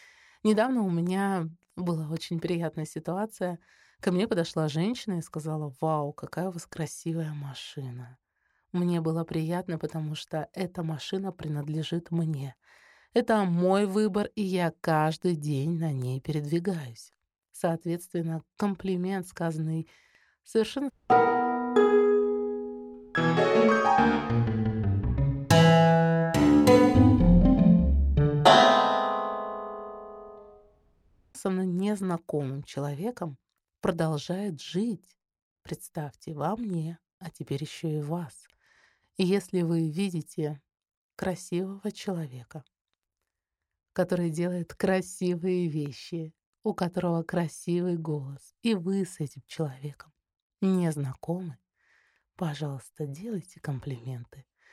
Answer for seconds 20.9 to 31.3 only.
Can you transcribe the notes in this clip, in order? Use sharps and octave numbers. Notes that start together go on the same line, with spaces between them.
B3 E4 A#4
G#4
B2 E3 E6 G#6
F#4 G#4 A4 C#5 D#5
A3 A#3 C#5
C#6 D#6 G6
G5 G#5 A#5
D2 A#3
A#2
A2
A2
G2
B1
C#3
E3
D2
B3
F2 G#2 B3 C4
E1 F3
G3 G#3 C4
F3 G3 A3
C#2
D3
G#3 A3 B3 C4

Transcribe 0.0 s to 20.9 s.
Недавно у меня была очень приятная ситуация. Ко мне подошла женщина и сказала, «Вау, какая у вас красивая машина». Мне было приятно, потому что эта машина принадлежит мне. Это мой выбор, и я каждый день на ней передвигаюсь. Соответственно, комплимент, сказанный совершенно